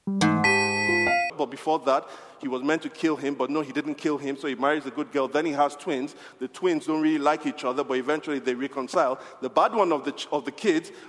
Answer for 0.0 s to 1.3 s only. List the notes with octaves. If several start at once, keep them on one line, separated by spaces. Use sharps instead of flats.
G3
G#2 E3 A3
G4 A5 B6 D#7
F4
F5